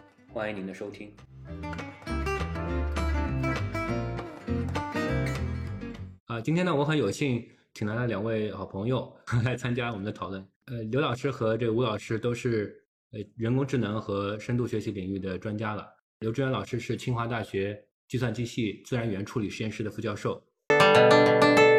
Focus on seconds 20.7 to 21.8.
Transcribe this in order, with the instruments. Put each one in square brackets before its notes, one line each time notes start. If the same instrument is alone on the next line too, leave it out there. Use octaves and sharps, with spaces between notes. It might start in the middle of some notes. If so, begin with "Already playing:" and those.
Already playing: [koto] D3 B3 D4 A4
G3
B2
D4
B2
D4
A4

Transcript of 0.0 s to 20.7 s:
欢迎您的收听。啊，今天呢，我很有幸请来了两位好朋友来参加我们的讨论。呃，刘老师和这个吴老师都是呃人工智能和深度学习领域的专家了。刘志远老师是清华大学计算机系自然语言处理实验室的副教授，